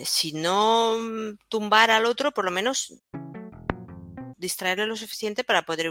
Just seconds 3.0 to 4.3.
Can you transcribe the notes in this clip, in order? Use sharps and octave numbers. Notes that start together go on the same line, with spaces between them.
C#3 E3 C#4
F#3 A3
E1
F#2 A#2 F3 F#3
G#1 F2
B2 C4